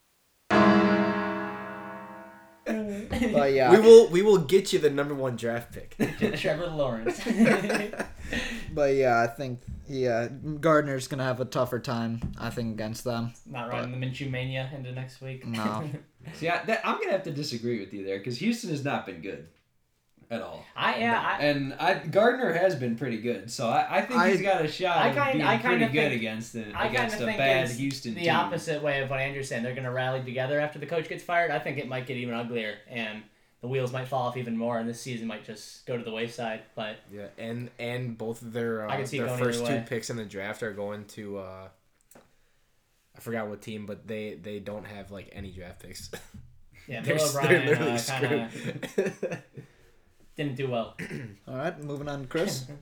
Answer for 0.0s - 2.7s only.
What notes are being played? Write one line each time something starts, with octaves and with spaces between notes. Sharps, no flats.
C2 G#2 G#3 E4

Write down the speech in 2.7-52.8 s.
But yeah. We will we will get you the number one draft pick. Trevor Lawrence. But yeah, I think yeah, Gardner's going to have a tougher time I think against them. not running the Minshew mania into next week. No. see, I, that, I'm gonna have to disagree with you there because Houston has not been good at all. I yeah. I, And I, Gardner has been pretty good, so I, I think I- he's got a shot I of kind- being I kinda pretty good think- against the, I kind against of a think bad it's Houston the team. opposite way of what Andrew's saying. They're going to rally together after the coach gets fired. I think it might get even uglier, and the wheels might fall off even more, and this season might just go to the wayside. But Yeah, and and both of their I uh, can see their first two picks in the draft are going to uh I forgot what team, but they they don't have like any draft picks. yeah, they're, Bill they're O'Brien literally uh, kind of screwed. didn't do well. All right, moving on to Chris.